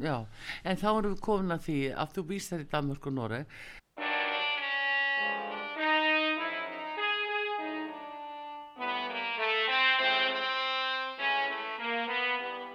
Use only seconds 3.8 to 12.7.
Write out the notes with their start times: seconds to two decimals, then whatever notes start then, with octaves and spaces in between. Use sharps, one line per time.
3.97 G2 D#3 F#3 D4
4.26 D4
4.56 C#4
5.17 G2 D3 F3 G#3
5.47 D4
5.77 D#4
6.37 F#2 C#3 F3 E4
6.67 D#4
6.98 G#4
7.27 G#4
7.58 A2 F#3 D#4
7.87 D4
8.77 A2 E3 G3 B3
9.07 A#3
9.38 A3
9.68 C4
9.98 A2 F3 G#3 C4
10.29 C4
11.18 A2 E3 G#3 C#4
11.48 A3
11.78 A#3
12.08 B3
12.38 G2 E3 G3 B3